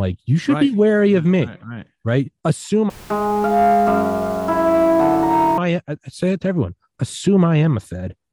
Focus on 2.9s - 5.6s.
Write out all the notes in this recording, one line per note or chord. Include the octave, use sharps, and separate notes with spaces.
G#3
F5
F#2
E4
D3
A#5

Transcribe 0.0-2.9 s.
like, you should right. be wary of me, right, right. right? Assume